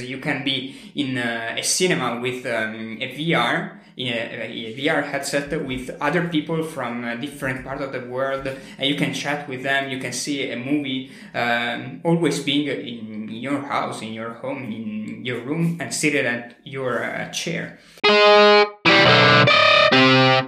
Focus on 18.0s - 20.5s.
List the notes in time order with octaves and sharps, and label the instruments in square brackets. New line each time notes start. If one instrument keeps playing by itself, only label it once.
[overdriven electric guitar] G#4 D#5
E3 G3
B1 D3
D5 D#5
C4 G4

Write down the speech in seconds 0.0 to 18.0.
You can be in a cinema with um, a VR. A, VR headset with other people from different parts of the world, and you can chat with them. You can see a movie, um, always being in your house, in your home, in your room, and seated at your chair.